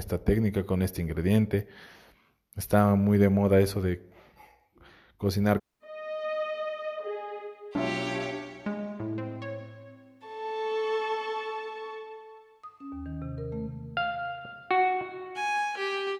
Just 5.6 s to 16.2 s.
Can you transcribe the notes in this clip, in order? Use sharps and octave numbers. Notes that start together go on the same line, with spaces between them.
D#5
G#4
B1 D4 F4 G4 C#5 E5
G#3
A2
C4
C#5
A4 A5 C#6
D#6
C#4
D#2
D#3
C3
A#4
A3
F5
F#4
G#5
G4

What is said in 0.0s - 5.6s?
esta técnica, con este ingrediente. Está muy de moda eso de cocinar